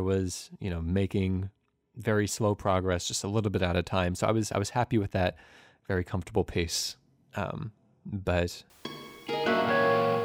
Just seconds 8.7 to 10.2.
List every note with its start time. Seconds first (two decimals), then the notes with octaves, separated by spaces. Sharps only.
8.85 C#6
9.29 G#4 A#4 D#5
9.46 G3 A#3 C#4 D4 F#4 E5 C#6 F#6
9.67 A#2 E3 C#5 F5 G5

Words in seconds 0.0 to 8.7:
was, you know, making very slow progress, just a little bit at a time. So I was, I was happy with that very comfortable pace. Um, but